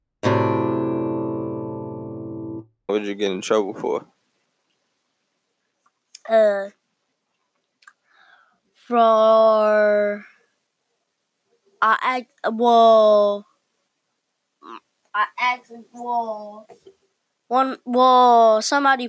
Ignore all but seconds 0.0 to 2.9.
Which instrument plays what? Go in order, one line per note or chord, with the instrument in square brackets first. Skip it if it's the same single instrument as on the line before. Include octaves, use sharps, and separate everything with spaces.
[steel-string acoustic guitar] F#2 A2 C3 D4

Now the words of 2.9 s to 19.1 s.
what did you get in trouble for? Uh, for I act well. I actually well. One well, somebody